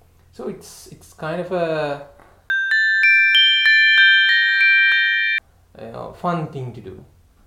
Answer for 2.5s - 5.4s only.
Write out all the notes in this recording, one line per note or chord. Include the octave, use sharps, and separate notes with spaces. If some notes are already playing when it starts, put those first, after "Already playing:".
Already playing: G6
A6
D7
G7
A6
G6
A#6
D7
G6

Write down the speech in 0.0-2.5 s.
so it's it's kind of a